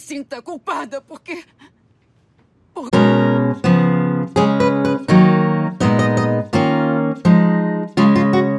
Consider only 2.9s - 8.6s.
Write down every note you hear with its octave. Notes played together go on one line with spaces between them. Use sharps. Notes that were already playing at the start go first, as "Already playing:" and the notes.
B2 G#3 C#4 A#4
C#3 F3 B3
C#3 G#3 C#4 G#4
B4
B4
D#3 F#3 A#3 D#4
A#2 G#3 B3 D#4 D#5
D#5
D#5
D#3 A#3 C#4 F4
F3 G#3 D#4
C#3 G#3 C#4 F4
F4
F#4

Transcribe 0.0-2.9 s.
sinta culpada porque. por